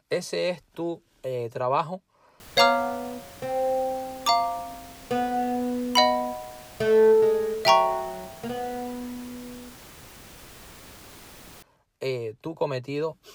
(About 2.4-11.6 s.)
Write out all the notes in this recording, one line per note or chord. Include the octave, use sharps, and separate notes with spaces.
B3 C#5 F5 A#5 D6 F6
C4
F5 A#5 D6
B3
D#5 F#5 B5
A3
G#3
F#3 E5 G5 A#5 C#6
A#3
B3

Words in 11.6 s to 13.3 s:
eh, tu cometido